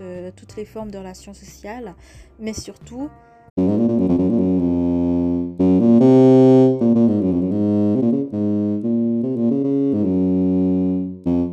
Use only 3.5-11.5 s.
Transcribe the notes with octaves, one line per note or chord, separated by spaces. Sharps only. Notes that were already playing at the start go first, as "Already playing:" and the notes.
F#2
G#2
A#2
A#2
F#2
F2
F#2
A#2
F#2
F2
F#2
A#2
C3
A#2
A#2
G#2
F#2
F2
F#2
G#2
C3
A#2
C#3
G#2
A#2
C3
A#2
C#3
C#3
G#2
F#2
F2